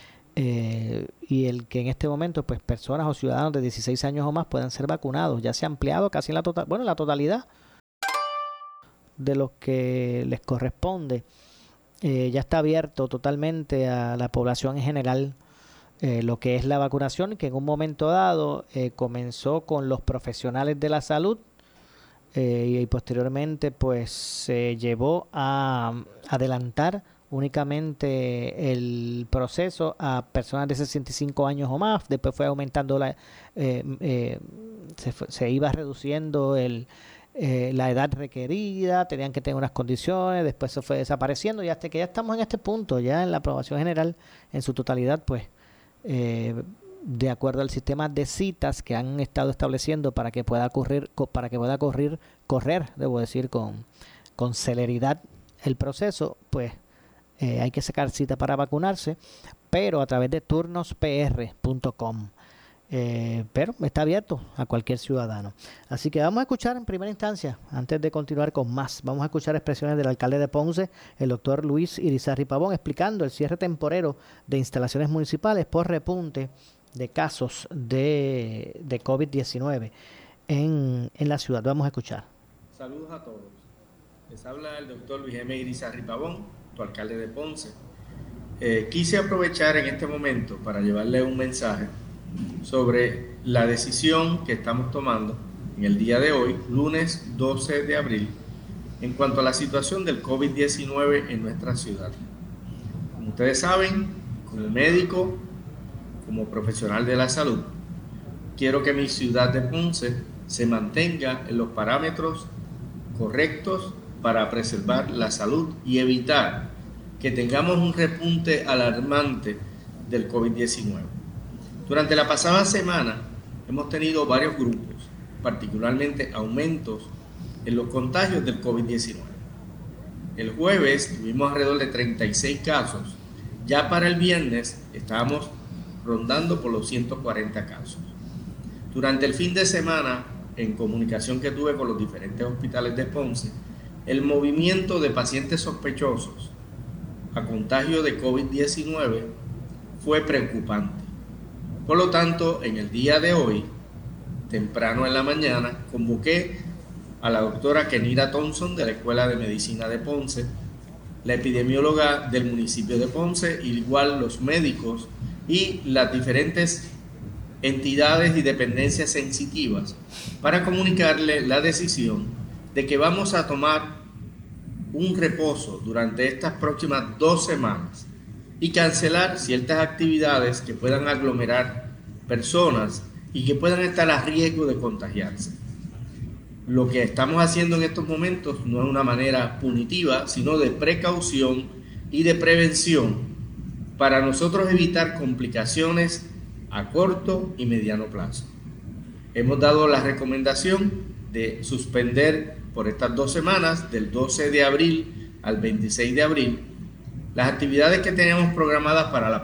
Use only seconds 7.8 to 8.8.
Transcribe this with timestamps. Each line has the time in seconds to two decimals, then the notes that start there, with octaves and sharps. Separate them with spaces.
8.03 G5
8.08 C6
8.14 D5